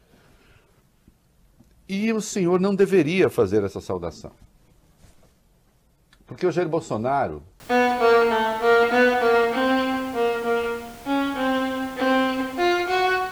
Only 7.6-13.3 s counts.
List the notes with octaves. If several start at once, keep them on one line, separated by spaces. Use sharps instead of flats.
B3
A#3
A3
A#3
B3
A#3
C4
A#3
A#3
C#4
C4
C4
F4
F#4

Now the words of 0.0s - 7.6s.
E o senhor não deveria fazer essa saudação. Porque o Jair Bolsonaro